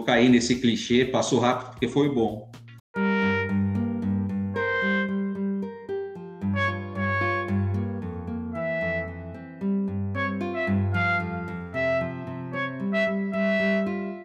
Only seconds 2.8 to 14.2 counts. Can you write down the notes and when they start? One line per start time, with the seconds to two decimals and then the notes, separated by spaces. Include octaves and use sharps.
2.96 G3 A#4
3.22 G2
3.49 G2
3.75 A#3
4.02 G2
4.29 G2
4.56 A#4 C5
4.82 G3
5.08 G3
5.35 G3
5.62 A#4
5.89 G4
6.15 F3
6.41 G2
6.55 C#5
6.68 F4
6.95 G2 C#5
7.21 F4
7.48 G2
7.74 A#3
8.02 F2
8.27 A#3
8.54 E3 E5
8.81 F2
9.08 E3
9.34 C4
9.61 G3
9.88 G2
10.15 C4 C#5
10.41 F4
10.55 E5
10.67 G2
10.94 F3 F5
11.20 F2
11.48 F2
11.74 C3 E5
12.01 F3
12.27 C3
12.53 C4 C#5
12.80 G3
12.93 E5
13.07 G3
13.33 G3 E5
13.59 G3
13.86 F4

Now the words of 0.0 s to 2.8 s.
cair nesse clichê, passou rápido porque foi bom.